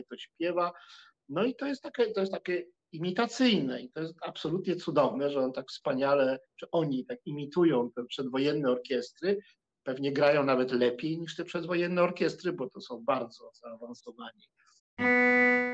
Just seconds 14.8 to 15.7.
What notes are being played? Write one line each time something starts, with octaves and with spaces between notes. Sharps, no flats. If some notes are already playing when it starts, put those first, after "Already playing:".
B3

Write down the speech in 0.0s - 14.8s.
to śpiewa, no i to jest takie, to jest takie imitacyjne i to jest absolutnie cudowne, że on tak wspaniale, że oni tak imitują te przedwojenne orkiestry, pewnie grają nawet lepiej niż te przedwojenne orkiestry, bo to są bardzo zaawansowani